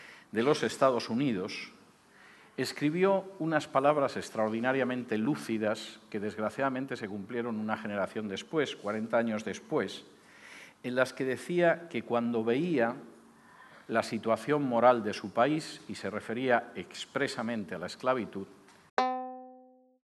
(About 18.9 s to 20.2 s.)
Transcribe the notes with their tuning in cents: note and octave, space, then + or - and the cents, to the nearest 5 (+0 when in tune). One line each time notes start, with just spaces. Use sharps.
C4 -40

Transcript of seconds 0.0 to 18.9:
de los Estados Unidos, escribió unas palabras extraordinariamente lúcidas que desgraciadamente se cumplieron una generación después, 40 años después, en las que decía que cuando veía la situación moral de su país, y se refería expresamente a la esclavitud,